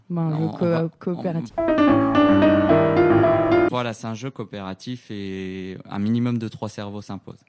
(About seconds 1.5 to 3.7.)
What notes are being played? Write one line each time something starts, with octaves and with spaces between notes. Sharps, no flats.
E4
D#4
D4
A1 C#4
D4
G2
D#4
D#3 E4
F4
A1
E4
F4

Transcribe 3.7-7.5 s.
voilà, c'est un jeu coopératif et un minimum de trois cerveaux s'impose.